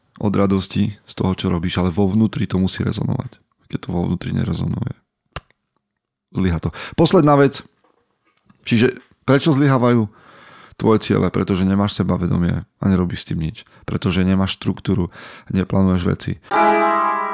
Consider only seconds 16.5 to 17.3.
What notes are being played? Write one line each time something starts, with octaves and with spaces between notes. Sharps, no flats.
G3 G#3 E4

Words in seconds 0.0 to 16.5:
od radosti z toho, čo robíš, ale vo vnútri to musí rezonovať. Keď to vo vnútri nerezonuje. Zlyha to. Posledná vec. Čiže prečo zlyhávajú tvoje ciele? Pretože nemáš sebavedomie a nerobíš s tým nič. Pretože nemáš štruktúru, neplánuješ veci.